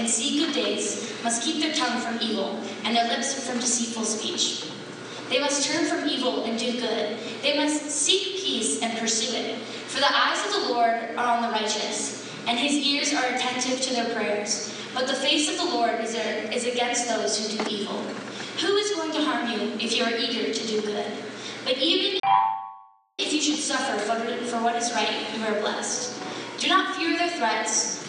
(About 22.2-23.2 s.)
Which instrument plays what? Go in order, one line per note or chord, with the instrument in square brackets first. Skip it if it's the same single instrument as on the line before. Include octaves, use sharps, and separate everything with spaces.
[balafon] G5
B5
A5
C#6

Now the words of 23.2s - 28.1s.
if you should suffer for, for what is right, you are blessed. Do not fear their threats,